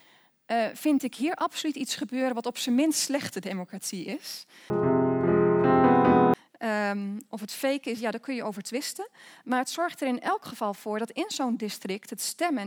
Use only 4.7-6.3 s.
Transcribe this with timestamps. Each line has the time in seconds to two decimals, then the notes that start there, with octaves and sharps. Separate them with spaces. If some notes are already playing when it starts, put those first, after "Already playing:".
Already playing: C3 F3 G#3
4.83 C3
5.23 F3 G#3
5.64 C3 C4
5.84 B3
6.05 F3 G#3 B3